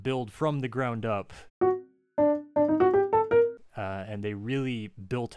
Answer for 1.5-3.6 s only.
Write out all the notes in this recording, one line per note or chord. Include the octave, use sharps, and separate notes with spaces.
F#4
D4
D4
D#4
F#4
G4
A4
A#4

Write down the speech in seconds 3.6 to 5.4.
uh, and they really built